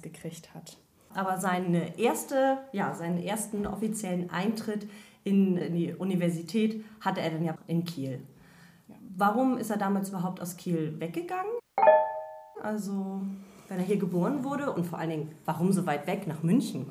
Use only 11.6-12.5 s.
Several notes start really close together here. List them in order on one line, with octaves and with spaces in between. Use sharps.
G5 A5 D#5